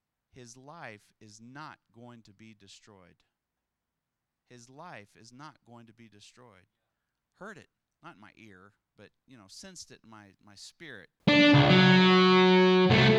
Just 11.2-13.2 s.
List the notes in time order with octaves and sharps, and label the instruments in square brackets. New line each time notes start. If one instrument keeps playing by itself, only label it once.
[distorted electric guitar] D4
C#2
F#3
C2 A3